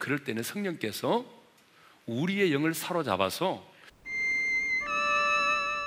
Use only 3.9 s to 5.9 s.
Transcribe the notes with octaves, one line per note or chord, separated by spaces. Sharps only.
C7
D5 E6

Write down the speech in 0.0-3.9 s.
그럴 때는 성령께서 우리의 영을 사로잡아서